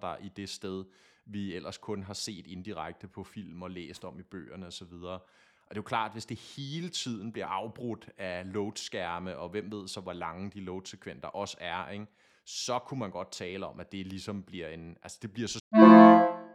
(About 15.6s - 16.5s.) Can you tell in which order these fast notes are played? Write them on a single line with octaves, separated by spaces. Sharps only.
A3 E4 F3